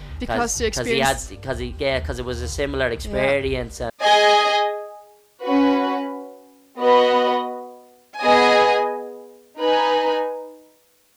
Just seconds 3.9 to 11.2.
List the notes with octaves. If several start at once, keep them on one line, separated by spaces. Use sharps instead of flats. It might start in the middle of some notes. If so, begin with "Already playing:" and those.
G#4 D#5 G#5
C#4 F#4 B4
B3 F#4 B4 D#5
B3 G#4 D#5 G#5
D#4 B4 G#5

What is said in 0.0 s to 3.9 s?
because because he had because he yeah because it was a similar experience yeah.